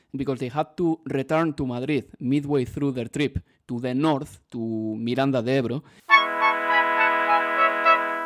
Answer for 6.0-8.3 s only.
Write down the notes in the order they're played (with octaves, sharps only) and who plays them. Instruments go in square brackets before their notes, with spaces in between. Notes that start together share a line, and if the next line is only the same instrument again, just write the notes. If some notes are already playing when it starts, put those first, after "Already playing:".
[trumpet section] G#3 B3 E4 A5 C#6
A5 C#6
G#5 B5
F#5 A5
E5 G#5
C#5 E5
C#5 E5